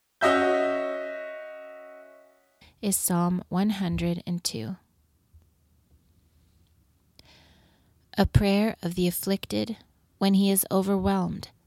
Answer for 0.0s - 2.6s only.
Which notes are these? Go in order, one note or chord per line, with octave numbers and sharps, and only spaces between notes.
C#4 F#4 D#5 E5 G6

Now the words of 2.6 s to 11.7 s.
is Psalm 102. A prayer of the afflicted when he is overwhelmed